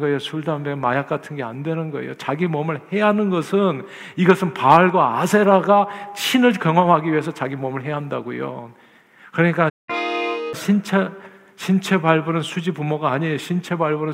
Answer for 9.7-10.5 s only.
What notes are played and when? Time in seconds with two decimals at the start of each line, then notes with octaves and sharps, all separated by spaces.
9.89 A#3 D#4 F4 G#4 D5